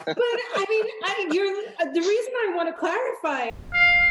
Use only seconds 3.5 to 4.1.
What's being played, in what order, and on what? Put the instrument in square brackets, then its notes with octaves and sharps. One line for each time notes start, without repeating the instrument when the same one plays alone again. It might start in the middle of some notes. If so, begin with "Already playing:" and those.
[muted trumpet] F5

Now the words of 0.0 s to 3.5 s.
but I mean, I, you're the reason I want to clarify